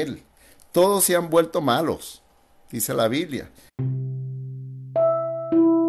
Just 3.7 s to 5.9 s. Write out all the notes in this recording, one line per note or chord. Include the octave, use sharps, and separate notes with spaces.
C3
E5
E4